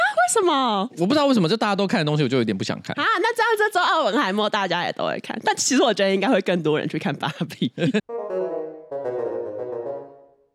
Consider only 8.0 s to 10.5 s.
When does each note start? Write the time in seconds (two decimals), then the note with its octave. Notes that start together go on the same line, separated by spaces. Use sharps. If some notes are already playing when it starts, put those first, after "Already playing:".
8.09 A#3
8.18 G#3
8.29 F#3
8.40 E3
8.50 D#3
8.91 C#3
9.04 B2
9.17 A#2
9.25 G#2
9.31 A#2
9.44 G#2
9.58 B2
9.72 A#2
9.85 C#3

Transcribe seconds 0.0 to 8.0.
为什么？我不知道为什么，就大家都看的东西，我就有点不想看啊。那这样这周奥本海默大家也都会看，但其实我觉得应该会更多人去看芭比。